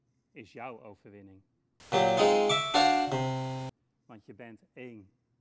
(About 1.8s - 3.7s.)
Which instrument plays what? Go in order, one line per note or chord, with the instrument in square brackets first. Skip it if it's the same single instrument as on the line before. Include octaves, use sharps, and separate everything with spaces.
[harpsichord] A#2 F#3 G4
G#3 C4 D#4 F4
E5 C#6 D6
D4 F#4 C5 D5 F5 F#5
C3